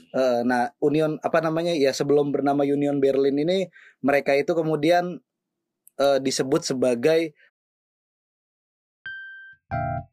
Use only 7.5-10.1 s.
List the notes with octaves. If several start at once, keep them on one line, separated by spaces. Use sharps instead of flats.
G6
F1 A#2 D3 E5 F5 G5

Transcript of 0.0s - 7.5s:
Eh, nah, Union apa namanya? Ya sebelum bernama Union Berlin ini mereka itu kemudian eh, disebut sebagai